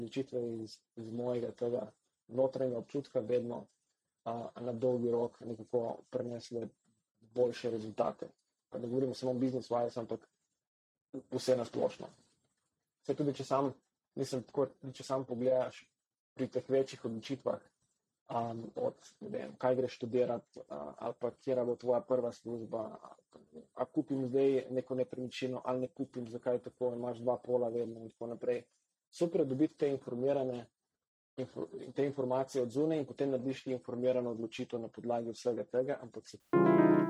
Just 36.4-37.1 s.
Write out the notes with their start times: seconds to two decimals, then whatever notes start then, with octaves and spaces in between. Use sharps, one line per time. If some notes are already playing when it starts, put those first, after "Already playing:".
36.53 C#3 E3 G3 F4
36.66 E4
36.78 D#4
36.91 E4